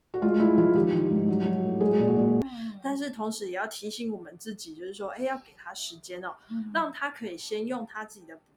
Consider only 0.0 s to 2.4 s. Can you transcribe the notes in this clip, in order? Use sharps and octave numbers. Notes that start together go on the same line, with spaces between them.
F#4
G#3 F4
G#3 E4
F3 F4
D#3 G4
D#3
G#2
F#3
F#3
A2
G#3 G#4
A#2
F#4
A#2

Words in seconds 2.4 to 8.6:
嗯但是同时也要提醒我们自己，就是说，哎，要给他时间哦，嗯让他可以先用他自己的